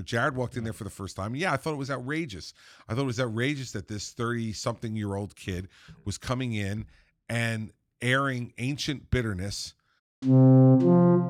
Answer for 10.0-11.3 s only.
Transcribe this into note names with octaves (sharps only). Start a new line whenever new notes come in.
C3
F3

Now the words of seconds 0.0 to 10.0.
Jared walked in there for the first time. Yeah, I thought it was outrageous. I thought it was outrageous that this 30 something year old kid was coming in and airing ancient bitterness